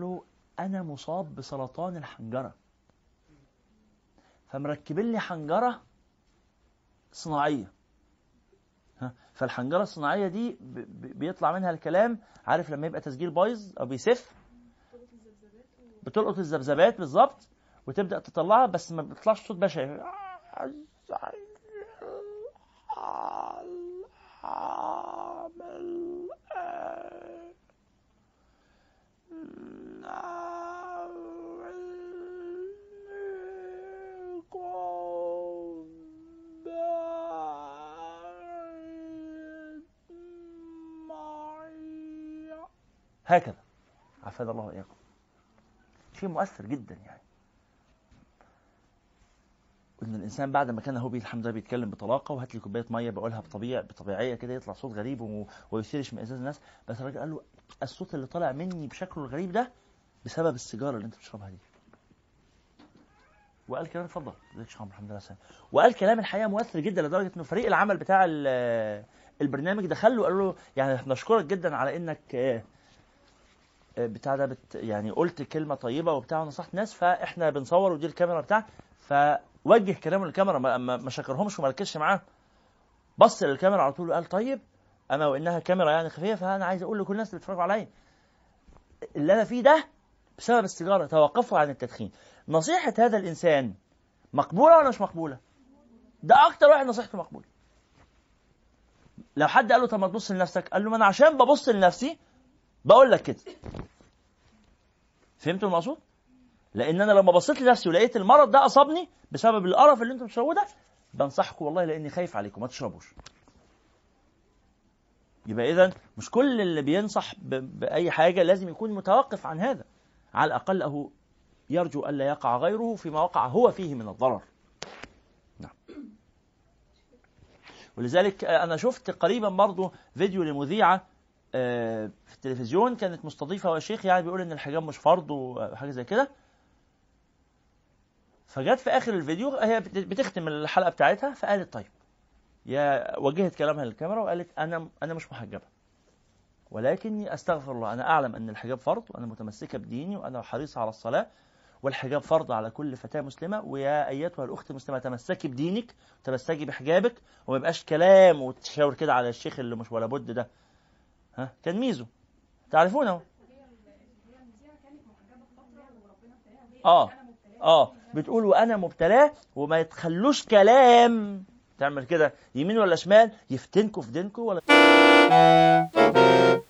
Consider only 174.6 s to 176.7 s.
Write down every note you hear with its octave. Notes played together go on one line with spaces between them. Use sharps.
C4 D4 E4 F4 A#4 B4
E3 F#5
D2 A#3 E4 G#4 A4 C#5
C3 F3 F#3 A#4